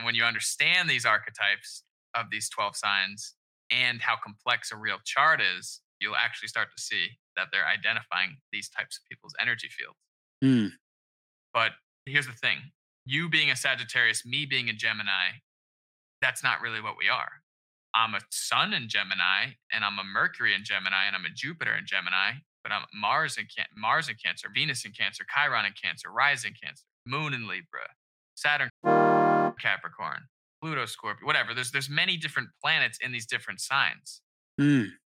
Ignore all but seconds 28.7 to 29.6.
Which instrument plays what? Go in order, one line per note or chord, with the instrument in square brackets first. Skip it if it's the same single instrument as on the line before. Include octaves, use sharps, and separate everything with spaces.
[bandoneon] D#3 G3 A#3 F4